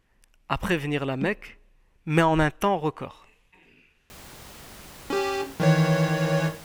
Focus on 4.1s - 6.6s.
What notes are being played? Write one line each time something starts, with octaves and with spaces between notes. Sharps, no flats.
C#4 G4
D#3 E3 C#5